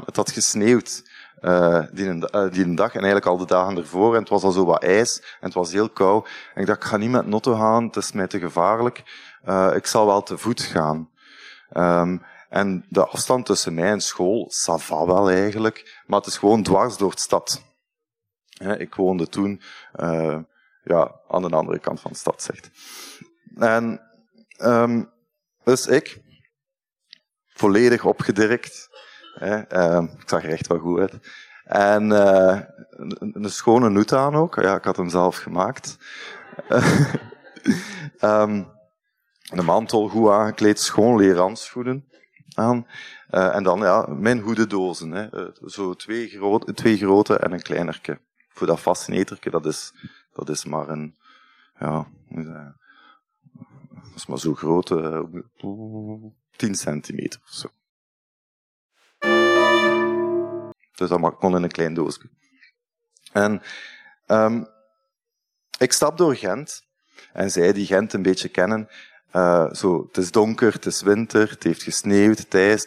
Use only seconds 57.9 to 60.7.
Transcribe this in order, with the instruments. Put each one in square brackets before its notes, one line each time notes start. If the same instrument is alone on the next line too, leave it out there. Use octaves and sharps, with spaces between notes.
[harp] D2 A2 [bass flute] F4 [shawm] D5
[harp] E4 D#5 B5
[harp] A2 D3 [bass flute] F4